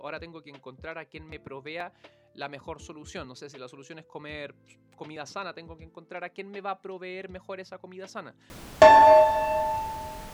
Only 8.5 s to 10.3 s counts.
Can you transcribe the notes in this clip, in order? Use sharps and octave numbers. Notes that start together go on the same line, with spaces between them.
D#5 A5